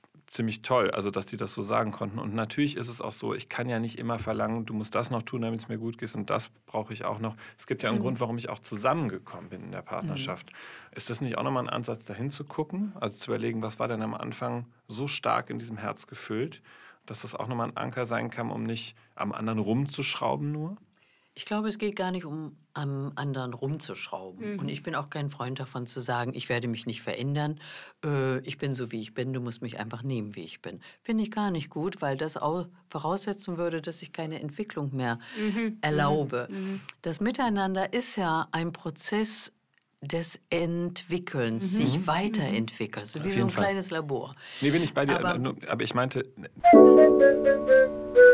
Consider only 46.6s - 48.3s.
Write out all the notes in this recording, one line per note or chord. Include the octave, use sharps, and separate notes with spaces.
F5
A3 D4 F#4 B4 E5
D#5
C#5
C#5
C5
B4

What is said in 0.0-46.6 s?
ziemlich toll, also dass die das so sagen konnten. Und natürlich ist es auch so, ich kann ja nicht immer verlangen, du musst das noch tun, damit es mir gut geht und das brauche ich auch noch. Es gibt ja einen mhm. Grund, warum ich auch zusammengekommen bin in der Partnerschaft. Mhm. Ist das nicht auch nochmal ein Ansatz, dahin zu gucken? Also zu überlegen, was war denn am Anfang so stark in diesem Herz gefüllt? Dass das auch nochmal ein Anker sein kann, um nicht am anderen rumzuschrauben nur? Ich glaube, es geht gar nicht um am anderen rumzuschrauben. Mhm. Und ich bin auch kein Freund davon zu sagen, ich werde mich nicht verändern. Äh, ich bin so, wie ich bin. Du musst mich einfach nehmen, wie ich bin. Finde ich gar nicht gut, weil das auch voraussetzen würde, dass ich keine Entwicklung mehr mhm. erlaube. Mhm. Das Miteinander ist ja ein Prozess des Entwickelns, mhm. sich weiterentwickeln, so wie so ein Fall. kleines Labor. Nee, bin ich bei dir. Aber, aber, ich meinte,